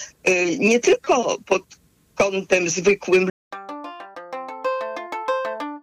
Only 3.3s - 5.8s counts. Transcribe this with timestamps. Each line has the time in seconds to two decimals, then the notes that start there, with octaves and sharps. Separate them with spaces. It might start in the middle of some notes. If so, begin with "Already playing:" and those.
3.52 G3
3.69 D4
3.84 F4
4.00 G3
4.16 F3
4.33 C4
4.48 A4
4.64 C5
4.81 A3
4.96 F4
5.12 A4
5.28 C5
5.45 A3
5.60 D4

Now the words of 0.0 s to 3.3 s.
y, nie tylko pod kątem zwykłym